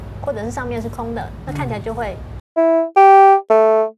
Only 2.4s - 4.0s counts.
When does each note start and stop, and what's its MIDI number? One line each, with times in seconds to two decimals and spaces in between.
2.57 2.83 64
2.97 3.35 67
3.50 3.84 57